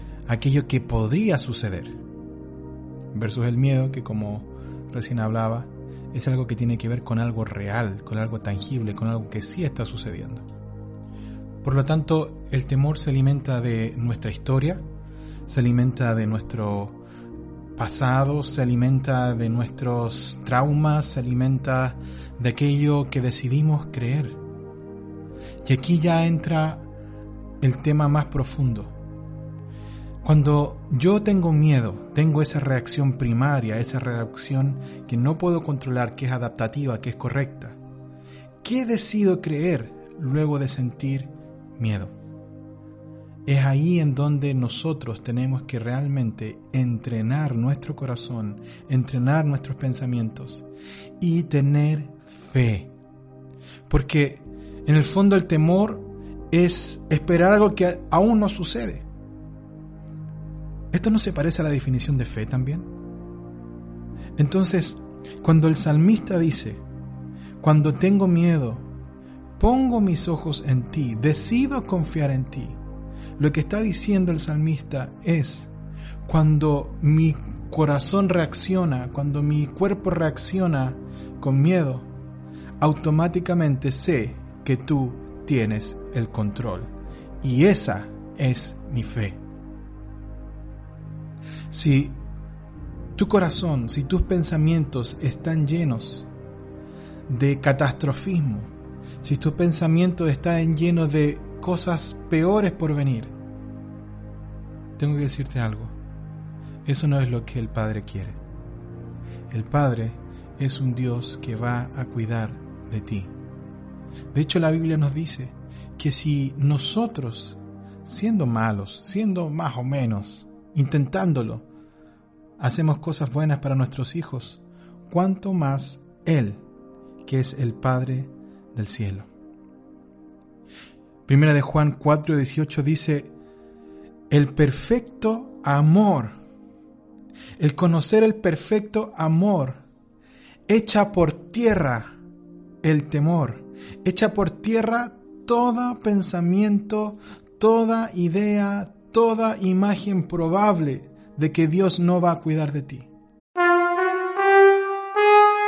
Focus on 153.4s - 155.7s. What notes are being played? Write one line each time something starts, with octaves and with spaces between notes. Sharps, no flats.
F4
F#4
G4
G#4